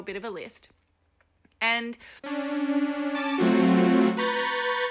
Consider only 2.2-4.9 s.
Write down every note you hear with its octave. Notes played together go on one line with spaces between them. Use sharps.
C#4 D4
C#4 A5 D6
F#3 A3 C4 F4 F#4
B4 A#5 B5 C#6 G6 A6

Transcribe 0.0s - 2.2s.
bit of a list. And